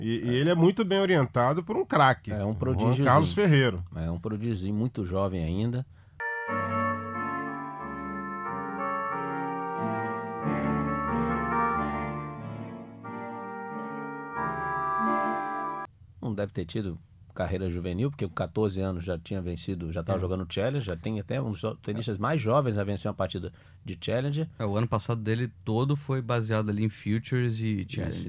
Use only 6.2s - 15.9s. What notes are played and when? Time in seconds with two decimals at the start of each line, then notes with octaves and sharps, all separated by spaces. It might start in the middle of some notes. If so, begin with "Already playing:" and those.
Already playing: A#4 D5
6.47 G2 E3 A#3 D4 A4 C#5
6.69 A4 C#5
7.13 D3 A3 C#4 F4 A4
7.41 A4
7.45 E4 G4
7.79 D2 C#3 G3 C#4 F4 A4
8.44 F2 C#3 G3 G4 A#4
8.73 A#4
8.78 A4 C#5
9.10 C#3 F3 C#4 G4 A#4
9.76 A2 F3 A#3 E4
10.41 D2 D3 F3 C#4 A4 C#5
10.63 A4 C#5
10.85 A4 C#5
11.07 D2 C#3 E3 A#3 G4 A#4
11.28 F4 A4
11.51 G4 A#4
11.73 D2 D3 A3 D4 F4
12.38 A2 F3 A#3 C#4 E4
13.04 A#2 G3 D4 G4 A#4
13.70 D3 A3 C#4
14.35 D2 C#3 E3 E4 G4
15.01 D3 A3 D4 F4
15.66 E4 G4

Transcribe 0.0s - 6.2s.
E, e ele é muito bem orientado por um craque. É, um prodígiozinho. Carlos Ferreiro. É um prodígio muito jovem ainda.